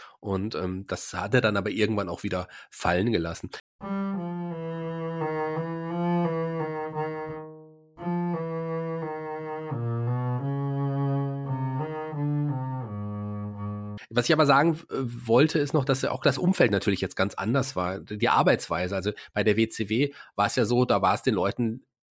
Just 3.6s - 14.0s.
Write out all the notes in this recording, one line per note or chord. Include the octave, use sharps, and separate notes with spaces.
G3
F3
E3
D#3
E3
F3
E3
D#3
D#3
F3
E3
D#3
A#2
B2
C#3
C3
D#3
D3
C3
G#2
G#2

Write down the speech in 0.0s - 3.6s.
und ähm, das hat er dann aber irgendwann auch wieder fallen gelassen.